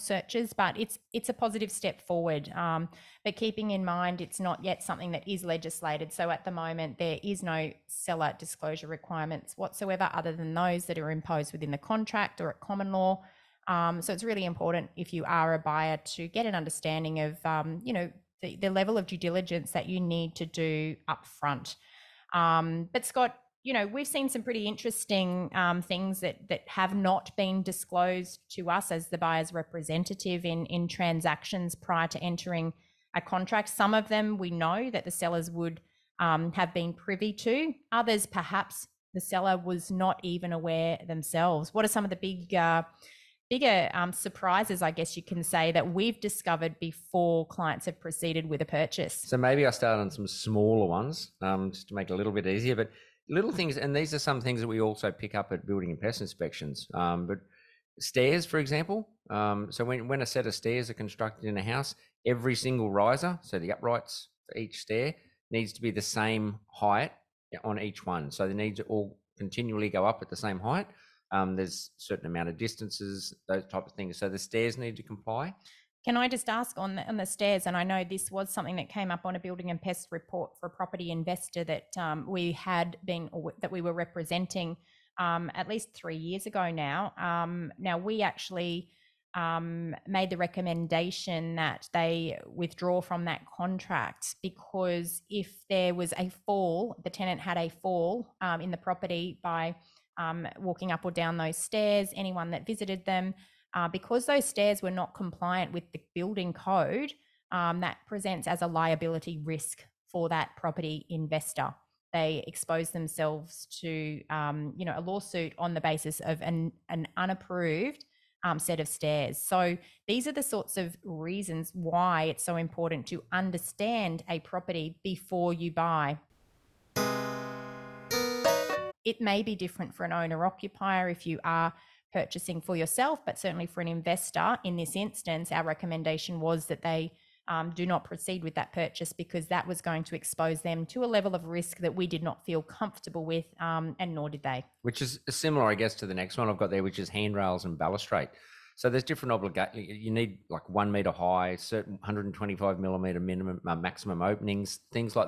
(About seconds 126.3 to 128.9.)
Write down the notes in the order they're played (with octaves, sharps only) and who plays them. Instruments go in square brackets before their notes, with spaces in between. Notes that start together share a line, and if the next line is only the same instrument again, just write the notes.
[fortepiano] C3 G#3 [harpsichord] B4 D#6
[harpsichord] B3 A#4
[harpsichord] D#4 B4 [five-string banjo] C#5 E5 A#5
[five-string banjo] F#4 D5